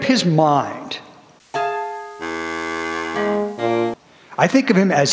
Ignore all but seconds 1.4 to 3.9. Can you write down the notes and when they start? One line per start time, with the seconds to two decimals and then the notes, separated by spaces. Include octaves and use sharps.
1.54 G#4 F5 A5
2.21 E2
3.16 G#3 A#3
3.59 A#2 A#3 D4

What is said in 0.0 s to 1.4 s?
his mind.